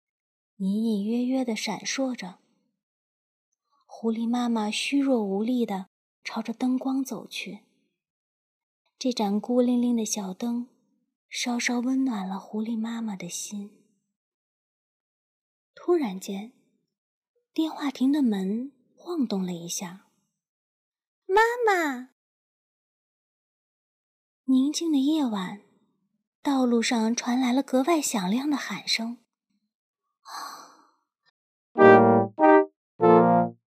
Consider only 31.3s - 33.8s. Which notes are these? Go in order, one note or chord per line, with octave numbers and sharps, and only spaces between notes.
A2 G3 A#3 D#4 G4
D#4 G4
A#2 F3 A#3 F4 A4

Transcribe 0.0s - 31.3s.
隐隐约约的闪烁着。狐狸妈妈虚弱无力的朝着灯光走去。这盏孤零零的小灯。稍稍温暖了狐狸妈妈的心。突然间，电话亭的门晃动了一下。妈妈！宁静的夜晚，道路上传来了格外响亮的喊声：“啊，